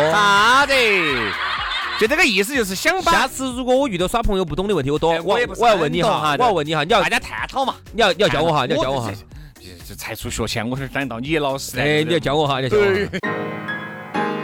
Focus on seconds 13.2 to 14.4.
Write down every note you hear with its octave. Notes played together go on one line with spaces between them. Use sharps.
A#1 G#2 D#3 G#3 A#6
G#6
D#2 D#3 G#3 G#5